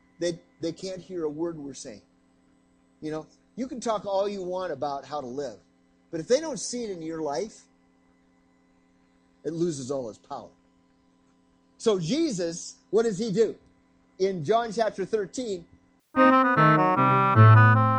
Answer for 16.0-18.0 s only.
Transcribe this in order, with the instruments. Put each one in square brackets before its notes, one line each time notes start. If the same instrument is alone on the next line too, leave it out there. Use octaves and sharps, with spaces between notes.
[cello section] C4 [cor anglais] D#4
[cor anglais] C4
B3
[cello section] D#3 [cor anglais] A3
[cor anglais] F#3
[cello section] C3 [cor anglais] G3
[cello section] A2 [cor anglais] A3
[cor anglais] B3
C4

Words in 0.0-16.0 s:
that they can't hear a word we're saying. You know, you can talk all you want about how to live, but if they don't see it in your life, it loses all its power. So Jesus, what does he do? In John chapter 13,